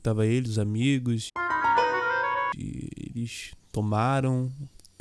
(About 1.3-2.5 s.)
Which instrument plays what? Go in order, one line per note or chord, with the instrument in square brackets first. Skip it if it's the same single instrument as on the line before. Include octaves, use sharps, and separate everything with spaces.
[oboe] F4 [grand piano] C6
[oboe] D#4 [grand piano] B5
[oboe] C#4 [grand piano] A#5
[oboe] D4
[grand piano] B4 B5
[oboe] D#4
F#4
A#4
C5
C#5
C#5